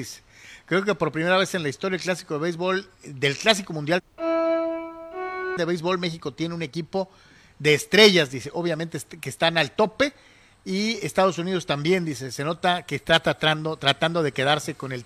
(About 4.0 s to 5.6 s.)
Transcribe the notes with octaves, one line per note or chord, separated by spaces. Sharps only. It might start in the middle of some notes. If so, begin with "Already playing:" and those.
E4
F#4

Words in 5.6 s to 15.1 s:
de béisbol, México tiene un equipo de estrellas, dice, obviamente que están al tope y Estados Unidos también, dice, se nota que está tratando, tratando de quedarse con el